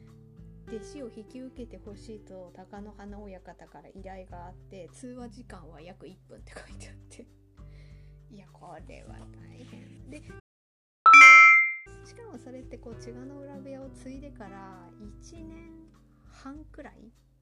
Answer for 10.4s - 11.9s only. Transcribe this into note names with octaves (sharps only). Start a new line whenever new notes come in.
E6
D7
C7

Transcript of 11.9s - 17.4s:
しかもそれってこう千賀の裏部屋を継いでから1年 半くらい